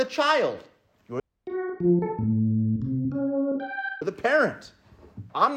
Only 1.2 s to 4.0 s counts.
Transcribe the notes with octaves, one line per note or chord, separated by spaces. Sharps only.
F#4
F3
A4
A2
C3
C#4
G5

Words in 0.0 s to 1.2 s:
the child, you're